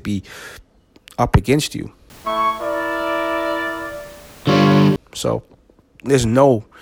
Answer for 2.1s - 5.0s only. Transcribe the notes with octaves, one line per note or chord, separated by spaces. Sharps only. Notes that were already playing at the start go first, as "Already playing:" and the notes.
A3 E4 C#6
E4 A#4 D5
D3 G3 F4 C#5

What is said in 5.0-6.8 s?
So there's no